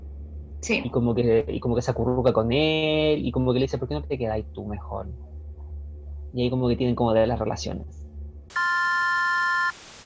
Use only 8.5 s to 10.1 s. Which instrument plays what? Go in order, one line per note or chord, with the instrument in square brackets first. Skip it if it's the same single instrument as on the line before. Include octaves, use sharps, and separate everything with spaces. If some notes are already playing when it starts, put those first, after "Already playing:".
[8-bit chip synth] C6 F6 A6